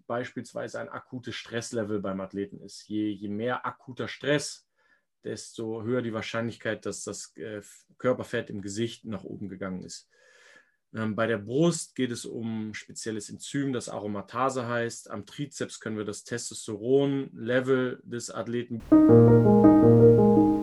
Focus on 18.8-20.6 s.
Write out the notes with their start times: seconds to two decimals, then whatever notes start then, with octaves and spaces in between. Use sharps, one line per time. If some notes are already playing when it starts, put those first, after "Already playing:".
18.92 D#4
19.09 A#2
19.28 A#4
19.45 G#3
19.64 D#4
19.82 A#2
20.00 A#4
20.18 G#3
20.36 D#4